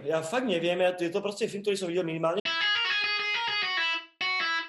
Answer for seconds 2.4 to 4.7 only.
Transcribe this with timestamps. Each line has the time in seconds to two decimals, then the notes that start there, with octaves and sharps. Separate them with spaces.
2.46 E4
2.61 G#4
2.75 A#4
2.85 F#4
2.90 G#4
3.04 G#4
3.20 G#4
3.34 A#4
3.48 G#4
3.63 F#4
3.77 E4
4.21 F#4
4.41 E4